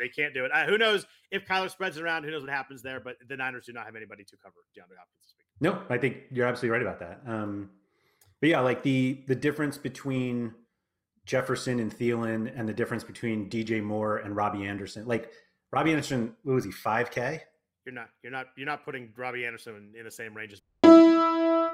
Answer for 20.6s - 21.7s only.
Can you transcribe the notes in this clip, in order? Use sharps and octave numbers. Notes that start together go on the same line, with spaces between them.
E4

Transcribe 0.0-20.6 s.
They can't do it. Uh, who knows if Kyler spreads it around? Who knows what happens there? But the Niners do not have anybody to cover DeAndre Hopkins this week. No, I think you're absolutely right about that. Um, but yeah, like the the difference between Jefferson and Thielen, and the difference between DJ Moore and Robbie Anderson, like. Robbie Anderson, what was he, 5K? You're not you're not you're not putting Robbie Anderson in, in the same range as